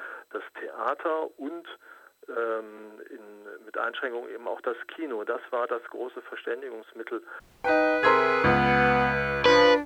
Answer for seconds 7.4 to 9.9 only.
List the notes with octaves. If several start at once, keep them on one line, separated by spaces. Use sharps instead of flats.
D#4 B4 G5
C3 G#4 A#4 E5 C6 G#6
C#2 B3
F3 D4 B4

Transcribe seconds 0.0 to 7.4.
Das Theater und ähm, in, mit Einschränkungen eben auch das Kino. Das war das große Verständigungsmittel,